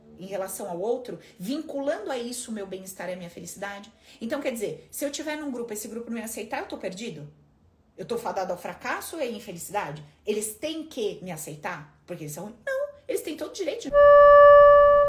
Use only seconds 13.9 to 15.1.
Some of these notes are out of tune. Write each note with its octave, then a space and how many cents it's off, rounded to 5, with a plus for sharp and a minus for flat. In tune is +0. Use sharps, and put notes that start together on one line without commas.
D5 -25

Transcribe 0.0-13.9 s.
em relação ao outro, vinculando a isso o meu bem-estar e a minha felicidade. Então, quer dizer, se eu tiver num grupo, esse grupo não me aceitar, eu tô perdido? Eu tô fadado ao fracasso ou é infelicidade? Eles têm que me aceitar porque eles são Não, eles têm todo o direito de